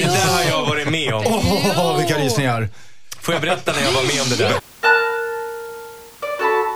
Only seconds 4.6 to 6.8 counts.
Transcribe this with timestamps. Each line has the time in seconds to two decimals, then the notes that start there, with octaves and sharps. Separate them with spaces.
4.83 A#4 A5 F#6
6.22 D5
6.39 F#4 A4 A5 B5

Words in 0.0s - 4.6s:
Det där har jag varit med om. Åh, vilka rysningar. Får jag berätta när jag var med om det där?